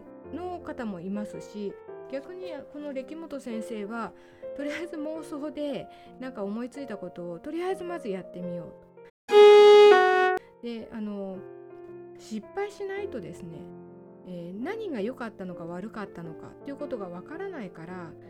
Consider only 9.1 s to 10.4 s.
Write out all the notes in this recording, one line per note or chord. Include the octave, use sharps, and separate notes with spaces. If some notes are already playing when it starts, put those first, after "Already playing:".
G#4
F#4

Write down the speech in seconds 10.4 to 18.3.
であの失敗しないとですね、えー、何が良かったのか悪かったのかということがわからないから、